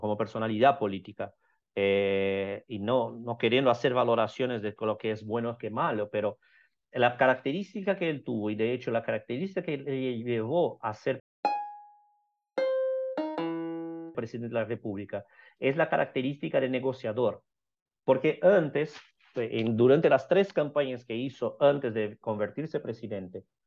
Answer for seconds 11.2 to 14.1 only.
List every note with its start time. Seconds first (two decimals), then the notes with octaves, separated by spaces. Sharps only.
11.45 G#5
12.58 C5
13.17 D#4
13.38 E3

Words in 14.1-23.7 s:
presidente de la República, es la característica de negociador. Porque antes este, durante las tres campañas que hizo antes de convertirse presidente,